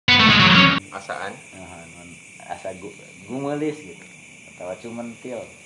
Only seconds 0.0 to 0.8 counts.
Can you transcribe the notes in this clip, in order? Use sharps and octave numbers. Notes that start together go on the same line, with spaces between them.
B3
A3
G#3
F#3
C#4